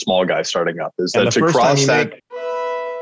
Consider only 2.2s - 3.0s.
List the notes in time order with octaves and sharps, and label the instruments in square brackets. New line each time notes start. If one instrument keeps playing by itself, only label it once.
[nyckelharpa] B4 E5